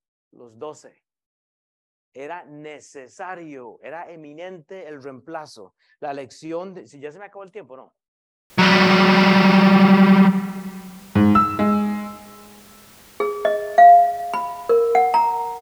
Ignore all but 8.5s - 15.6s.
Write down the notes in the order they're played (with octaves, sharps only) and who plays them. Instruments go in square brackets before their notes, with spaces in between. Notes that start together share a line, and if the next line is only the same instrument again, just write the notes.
[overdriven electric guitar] F#3 G3
[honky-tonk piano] G#2
E6
G#3
[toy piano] G#4
D#5
F5
B5
A#4
F#5
A#5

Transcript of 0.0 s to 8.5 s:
Los doce. Era necesario, era eminente el reemplazo. La lección, de, si ya se me acabó el tiempo, ¿no?